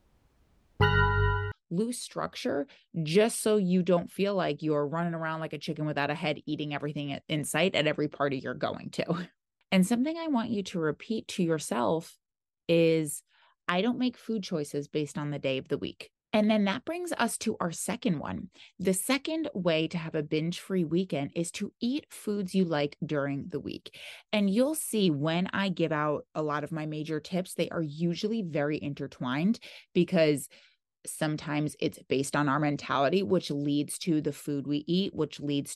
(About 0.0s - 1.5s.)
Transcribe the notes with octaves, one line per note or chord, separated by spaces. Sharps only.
G1 G#4 B5 F6 F#6 A#6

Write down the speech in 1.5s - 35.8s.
loose structure just so you don't feel like you're running around like a chicken without a head eating everything in sight at every party you're going to. And something I want you to repeat to yourself is I don't make food choices based on the day of the week. And then that brings us to our second one. The second way to have a binge free weekend is to eat foods you like during the week. And you'll see when I give out a lot of my major tips, they are usually very intertwined because sometimes it's based on our mentality, which leads to the food we eat, which leads